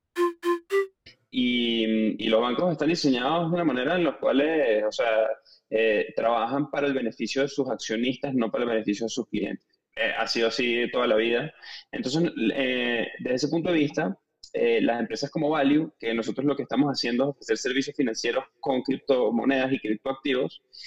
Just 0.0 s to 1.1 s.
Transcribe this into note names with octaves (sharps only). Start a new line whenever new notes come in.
F4
F4
G4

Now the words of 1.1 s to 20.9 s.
y, y los bancos están diseñados de una manera en la cual, o sea, eh, trabajan para el beneficio de sus accionistas, no para el beneficio de sus clientes. Eh, ha sido así toda la vida. Entonces, eh, desde ese punto de vista, las empresas como Value, que nosotros lo que estamos haciendo es ofrecer servicios financieros con criptomonedas y criptoactivos,